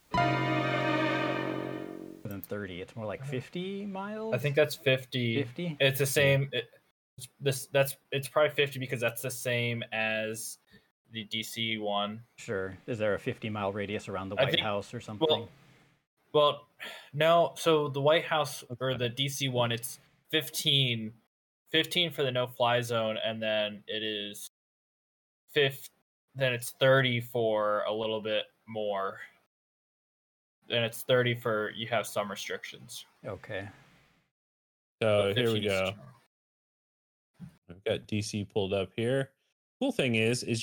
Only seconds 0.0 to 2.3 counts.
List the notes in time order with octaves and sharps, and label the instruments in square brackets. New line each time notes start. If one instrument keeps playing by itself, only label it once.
[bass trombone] F#1 [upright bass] C3 [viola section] D#4 D5 D#5 [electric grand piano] F5 B5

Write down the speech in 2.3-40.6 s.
than 30. It's more like 50 miles. I think that's 50. 50. It's the same. It, this that's it's probably 50 because that's the same as the DC one. Sure. Is there a 50 mile radius around the White think- House or something? Well, well, no. So the White House or the DC one, it's 15, 15 for the no fly zone, and then it is fifth. Then it's thirty for a little bit more. Then it's thirty for you have some restrictions. okay. So here we go. I've got DC pulled up here. Cool thing is, is